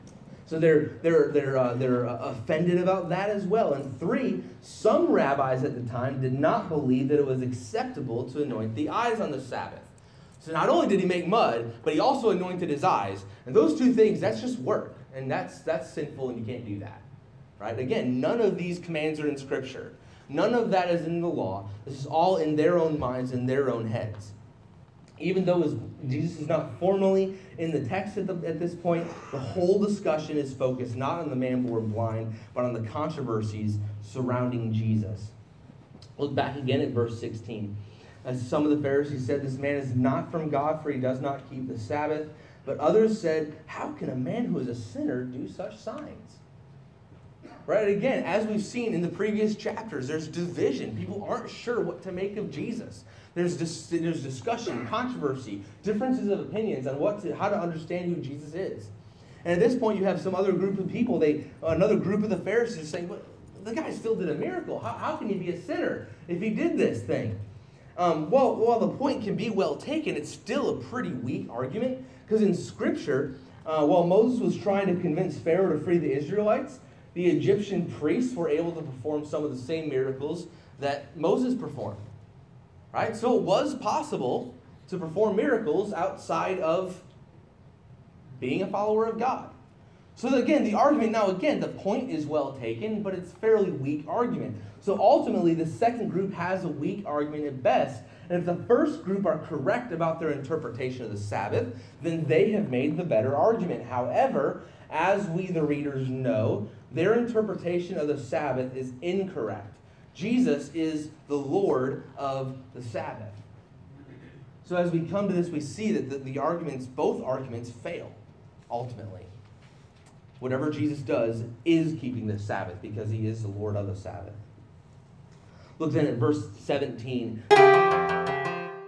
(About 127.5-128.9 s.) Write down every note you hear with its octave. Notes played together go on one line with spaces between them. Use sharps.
G#4
C#3 G4
F3
F2
F2
C#3
F3